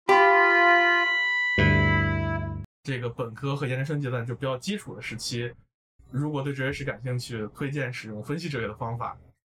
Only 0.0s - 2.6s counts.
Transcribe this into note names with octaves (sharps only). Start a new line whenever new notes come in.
F4 G4 B5
D2 G2 E4